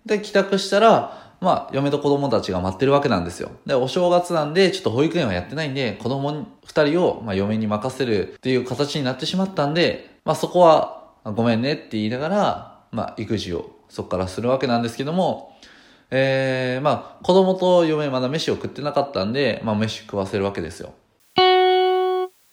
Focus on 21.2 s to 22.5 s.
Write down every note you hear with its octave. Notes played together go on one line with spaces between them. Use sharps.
F#4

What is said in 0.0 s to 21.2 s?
で、帰宅したら、まあ、嫁と子供たちが待ってるわけなんですよ。で、お正月なんで、ちょっと保育園はやってないんで、子供二人を、まあ、嫁に任せるっていう形になってしまったんで、まあ、そこは、ごめんねって言いながら、まあ、育児をそこからするわけなんですけども、えー、まあ、子供と嫁まだ飯を食ってなかったんで、まあ、飯食わせるわけですよ。